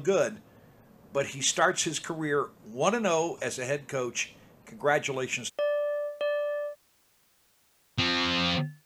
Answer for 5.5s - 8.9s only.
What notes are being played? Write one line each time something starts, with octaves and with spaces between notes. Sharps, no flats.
D5
D5
F3 C4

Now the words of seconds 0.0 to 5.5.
good but he starts his career 1 0 as a head coach. Congratulations